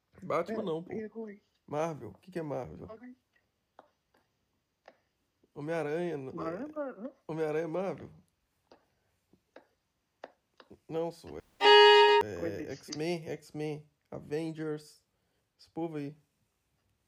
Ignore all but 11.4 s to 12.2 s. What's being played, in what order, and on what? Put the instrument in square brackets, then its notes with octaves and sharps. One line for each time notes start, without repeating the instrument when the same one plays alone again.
[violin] G#4 A#5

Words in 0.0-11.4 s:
Batman não, pô. É. Marvel. O que, que é Marvel? Homem-Aranha. não- Caramba, Homem-Aranha é Marvel? Não, sou.